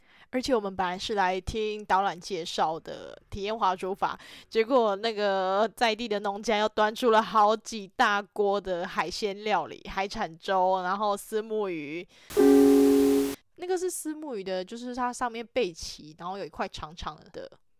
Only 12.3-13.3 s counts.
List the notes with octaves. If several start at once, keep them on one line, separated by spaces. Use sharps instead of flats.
C#4 F#4 G#4